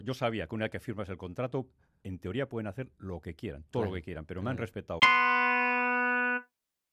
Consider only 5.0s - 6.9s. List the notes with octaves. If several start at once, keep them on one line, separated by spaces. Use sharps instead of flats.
B3 C6